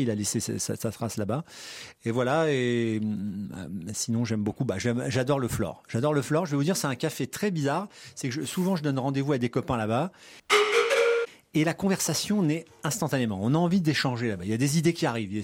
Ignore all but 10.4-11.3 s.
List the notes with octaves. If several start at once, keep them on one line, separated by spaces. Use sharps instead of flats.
G#4
A#4
C#5
A#4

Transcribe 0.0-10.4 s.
Il a laissé sa, sa- sa trace là-bas. Et voilà. Et euh, sinon, j'aime beaucoup. Bah, j'adore le Flore. J'adore le Flore. Je vais vous dire, c'est un café très bizarre. C'est que je- souvent, je donne rendez-vous à des copains là-bas.